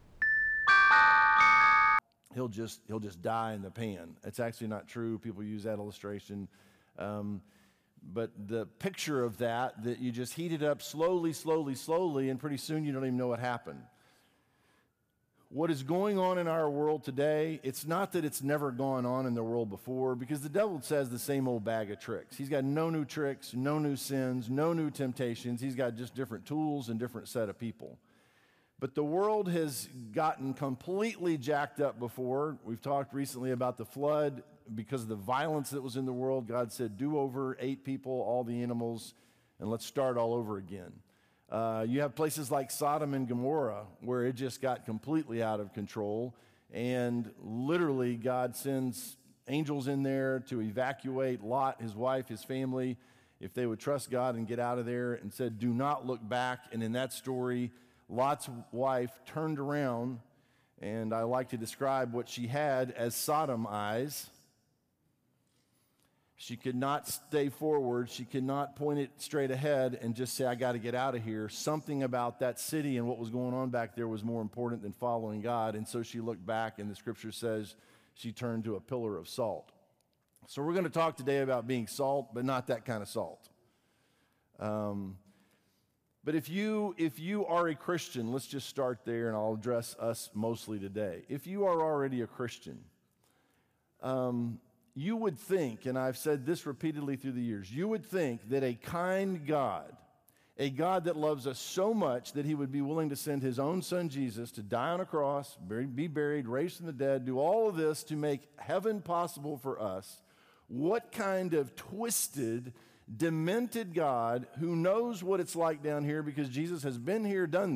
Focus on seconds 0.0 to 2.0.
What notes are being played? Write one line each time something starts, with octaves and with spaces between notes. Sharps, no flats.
A6
C#6 D6 G6 D7
A5 D#6 F#6 A#6
D6 D#6 C#7
D#6 G#6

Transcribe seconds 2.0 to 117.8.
He'll just, he'll just die in the pan. It's actually not true. People use that illustration. Um, but the picture of that, that you just heat it up slowly, slowly, slowly, and pretty soon you don't even know what happened. What is going on in our world today, it's not that it's never gone on in the world before, because the devil says the same old bag of tricks. He's got no new tricks, no new sins, no new temptations. He's got just different tools and different set of people. But the world has gotten completely jacked up before. We've talked recently about the flood because of the violence that was in the world, God said, do over eight people, all the animals, and let's start all over again. Uh, you have places like Sodom and Gomorrah where it just got completely out of control, and literally, God sends angels in there to evacuate Lot, his wife, his family, if they would trust God and get out of there, and said, Do not look back. And in that story, Lot's wife turned around, and I like to describe what she had as Sodom eyes she could not stay forward. She could not point it straight ahead and just say, I got to get out of here. Something about that city and what was going on back there was more important than following God. And so she looked back, and the scripture says she turned to a pillar of salt. So we're going to talk today about being salt, but not that kind of salt. Um, but if you, if you are a Christian, let's just start there and I'll address us mostly today. If you are already a Christian, um, you would think, and I've said this repeatedly through the years, you would think that a kind God, a God that loves us so much that he would be willing to send his own son Jesus to die on a cross, be buried, raised from the dead, do all of this to make heaven possible for us. What kind of twisted, demented God who knows what it's like down here because Jesus has been here, done